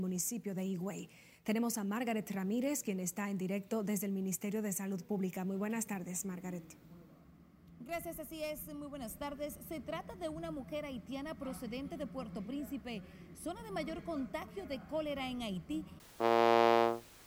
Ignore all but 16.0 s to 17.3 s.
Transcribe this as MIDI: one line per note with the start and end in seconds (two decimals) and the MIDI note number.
16.21 16.94 46